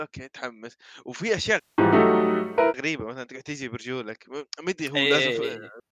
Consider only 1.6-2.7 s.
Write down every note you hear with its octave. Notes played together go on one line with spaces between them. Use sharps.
G#2 E3 F3 G3
F#3 G3 A3 D#4 F#4 A4
E4 A#4 B4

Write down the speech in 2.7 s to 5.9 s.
غريبة مثلا تقعد تيجي برجولك مدري هو إيه. لازم